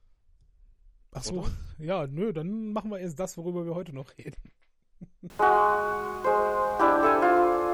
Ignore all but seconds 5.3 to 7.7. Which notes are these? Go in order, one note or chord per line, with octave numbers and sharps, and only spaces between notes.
G#3 F#4
G#3 C5
D4 E4 G4
A4 E5 G#5
F4